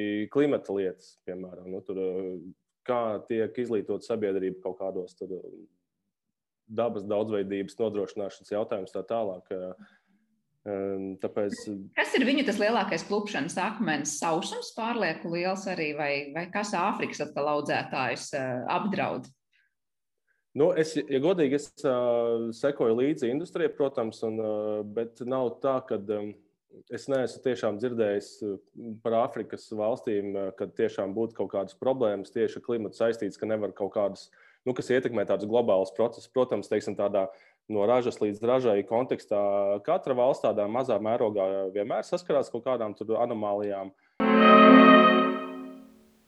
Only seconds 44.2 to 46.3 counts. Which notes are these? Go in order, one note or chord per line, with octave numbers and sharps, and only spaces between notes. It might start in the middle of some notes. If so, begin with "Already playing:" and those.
Already playing: F#3 A3 C4
D#5
D#5